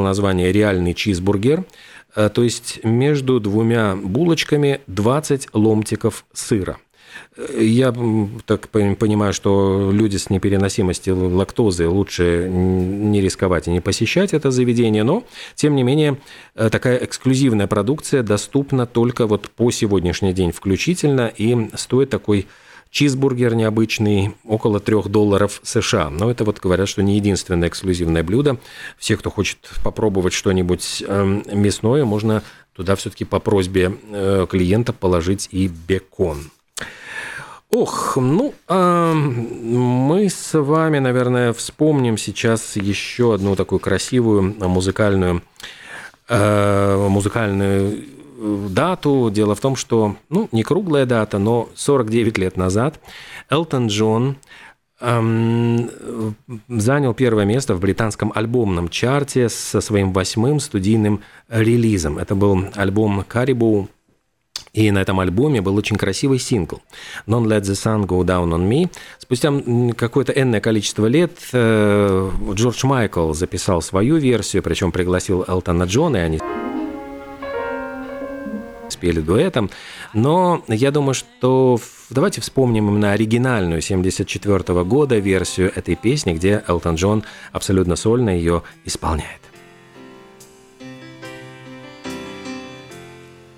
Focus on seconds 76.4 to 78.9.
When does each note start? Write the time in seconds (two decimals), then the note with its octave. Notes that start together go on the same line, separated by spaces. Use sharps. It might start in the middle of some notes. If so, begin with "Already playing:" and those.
Already playing: D#4 F4 C5
76.48 G#4
76.56 A#3
76.64 C4
76.74 D#4
76.85 C#4
77.42 C#5
77.53 A#4
77.58 C4 C5
78.09 C#5
78.21 C#4 C5
78.46 G#3
78.53 A#3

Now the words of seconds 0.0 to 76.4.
название «Реальный чизбургер», э, то есть между двумя булочками 20 ломтиков сыра. Я так понимаю, что люди с непереносимостью лактозы лучше не рисковать и не посещать это заведение, но, тем не менее, э, такая эксклюзивная продукция доступна только вот по сегодняшний день включительно, и стоит такой чизбургер необычный около 3 долларов США. Но это вот говорят, что не единственное эксклюзивное блюдо. Все, кто хочет попробовать что-нибудь эм, мясное, можно туда все-таки по просьбе э, клиента положить и бекон. Ох, ну, а мы с вами, наверное, вспомним сейчас еще одну такую красивую музыкальную, э, музыкальную дату. Дело в том, что, ну, не круглая дата, но 49 лет назад Элтон Джон занял первое место в британском альбомном чарте со своим восьмым студийным релизом. Это был альбом «Caribou и на этом альбоме был очень красивый сингл «Don't Let the Sun Go Down on Me». Спустя какое-то энное количество лет э, Джордж Майкл записал свою версию, причем пригласил Элтона Джона, и они